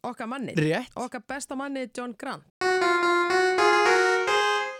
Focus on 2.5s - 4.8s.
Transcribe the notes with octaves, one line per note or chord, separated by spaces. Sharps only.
F#4
F4
F4
F#4
F4 G#4
G#4
F#4 A#4
G#4 C5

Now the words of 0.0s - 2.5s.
Okkar manni. Rétt. Okkar besta manni John Grant.